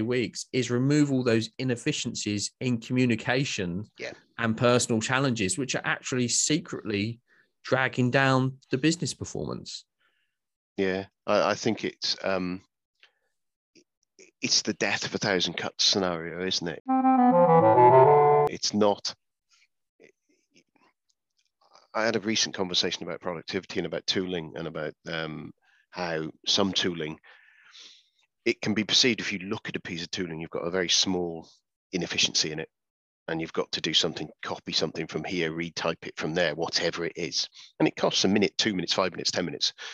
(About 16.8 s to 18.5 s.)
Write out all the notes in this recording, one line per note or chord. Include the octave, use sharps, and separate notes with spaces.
C4
C4
B3
F3
E3
A2
B2
C3
D3